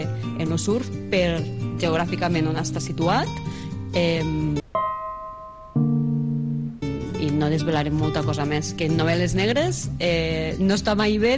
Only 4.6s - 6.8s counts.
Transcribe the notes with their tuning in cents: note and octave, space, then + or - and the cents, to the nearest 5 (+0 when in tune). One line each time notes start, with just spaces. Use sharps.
D#5 +45 C6 +0
D3 +0 A#3 +0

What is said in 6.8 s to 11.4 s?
i no desvelarem molta cosa més que en novel·les negres eh, no està mai bé